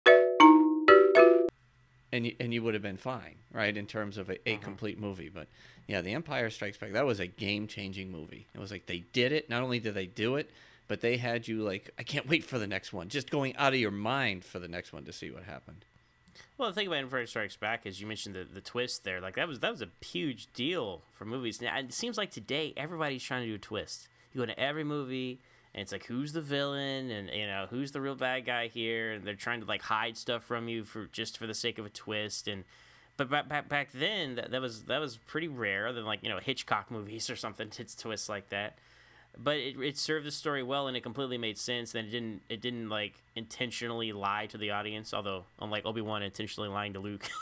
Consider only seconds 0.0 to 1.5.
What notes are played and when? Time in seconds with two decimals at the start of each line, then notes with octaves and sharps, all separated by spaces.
0.06 F#4 B4 D5 E5
0.40 D#4 E4 A#5
0.88 F#4 G4 B4 D5
1.15 F4 F#4 B4 E5